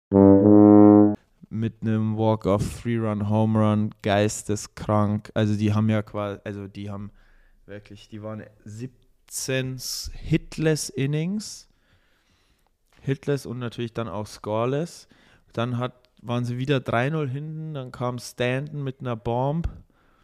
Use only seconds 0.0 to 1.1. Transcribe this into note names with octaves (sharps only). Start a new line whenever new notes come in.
G2
G#2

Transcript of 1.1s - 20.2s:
mit einem Walk-off Three-Run-Home Run geisteskrank. Also die haben ja quasi, also die haben wirklich, die waren 17 Hitless Innings. Hitless und natürlich dann auch Scoreless. Dann hat, waren sie wieder 3-0 hinten, dann kam Stanton mit einer Bomb.